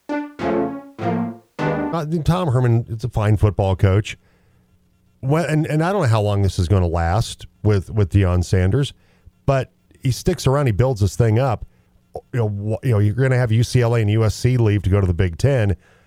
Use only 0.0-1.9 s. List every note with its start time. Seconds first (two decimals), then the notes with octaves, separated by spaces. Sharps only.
0.09 D4
0.39 E2 C#3 F3 A3 C#4
0.99 A2 F3 A#3
1.59 D#2 D#3 G#3 B3 D4